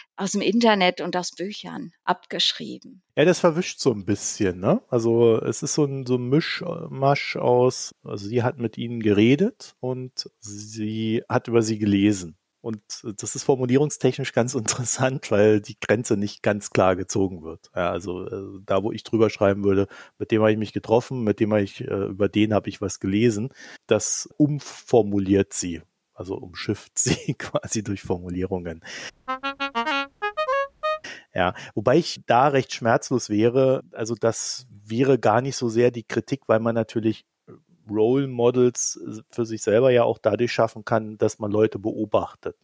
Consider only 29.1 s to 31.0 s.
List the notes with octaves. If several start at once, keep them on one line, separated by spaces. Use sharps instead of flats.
C4
C#4
C#4
A#3
D#4
C#4
G#4
D#5
C5
C#5
D#5